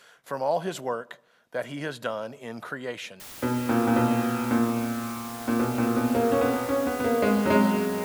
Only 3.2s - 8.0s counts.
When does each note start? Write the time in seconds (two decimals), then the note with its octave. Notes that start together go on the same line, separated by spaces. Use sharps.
3.43 B2
3.69 A#2
3.87 A#2
3.96 B2
4.51 A#2
5.48 A#2
5.59 B2
5.78 A#2
5.97 B2
6.15 A#3
6.32 C#4
6.41 B3
6.69 C#4
6.87 B3
7.00 B3
7.04 A#3
7.22 G#3
7.46 F#3
7.50 G#3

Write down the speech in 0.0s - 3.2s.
from all his work that he has done in creation.